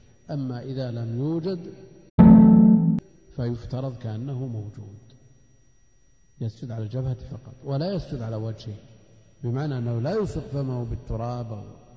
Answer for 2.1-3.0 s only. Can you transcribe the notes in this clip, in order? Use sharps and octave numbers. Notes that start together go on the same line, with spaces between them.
E3 F#3 A3 C4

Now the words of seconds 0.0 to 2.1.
أما إذا لم يوجد